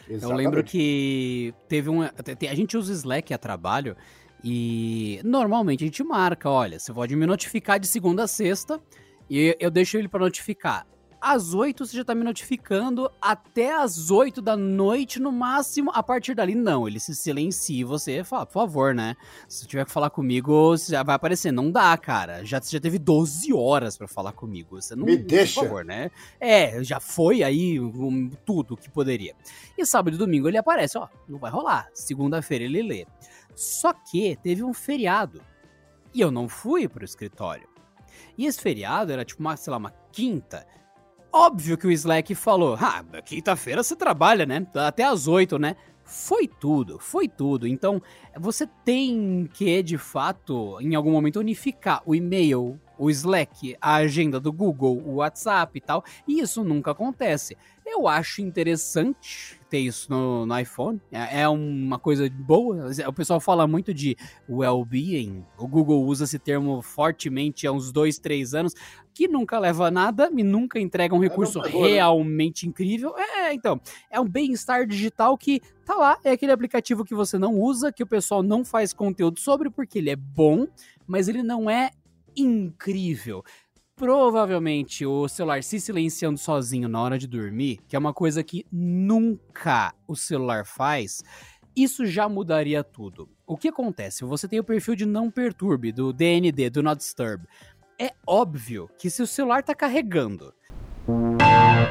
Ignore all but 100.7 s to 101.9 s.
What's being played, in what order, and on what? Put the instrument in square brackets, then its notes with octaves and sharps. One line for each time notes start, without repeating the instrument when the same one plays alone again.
[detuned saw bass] A#2
[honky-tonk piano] G#1 E7 [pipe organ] A5